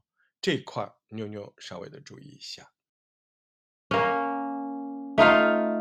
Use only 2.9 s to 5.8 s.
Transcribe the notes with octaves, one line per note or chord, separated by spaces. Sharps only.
A#3 C#4
A3 D#4 F4 F5